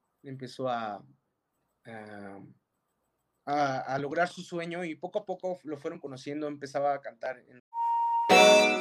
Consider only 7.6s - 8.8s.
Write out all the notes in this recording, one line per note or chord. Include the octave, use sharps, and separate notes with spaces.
A#5
F#3 G#3 B3 D#4 F#4 D6 E6